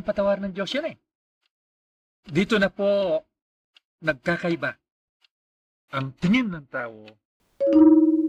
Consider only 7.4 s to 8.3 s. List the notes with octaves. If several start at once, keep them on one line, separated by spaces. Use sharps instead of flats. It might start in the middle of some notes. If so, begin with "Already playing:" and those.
C#5
E4
D#4
E4